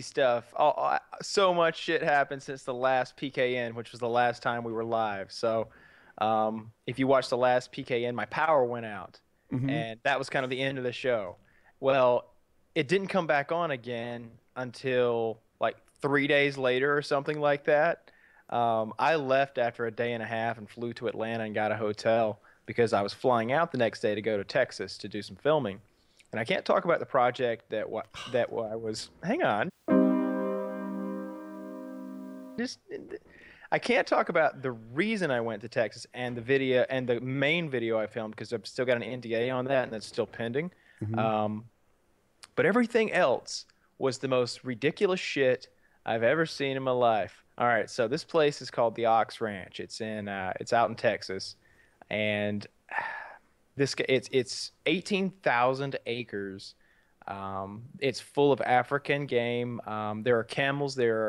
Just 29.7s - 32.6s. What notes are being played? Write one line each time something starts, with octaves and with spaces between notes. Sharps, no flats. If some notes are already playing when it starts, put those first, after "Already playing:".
G3 C4 D#4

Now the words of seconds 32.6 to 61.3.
just I can't talk about the reason I went to Texas and the video and the main video I filmed because I've still got an NDA on that and that's still pending. Um, but everything else was the most ridiculous shit I've ever seen in my life. All right, so this place is called the Ox Ranch. It's in uh, it's out in Texas, and this it's it's eighteen thousand acres. Um, it's full of African game. Um, there are camels, there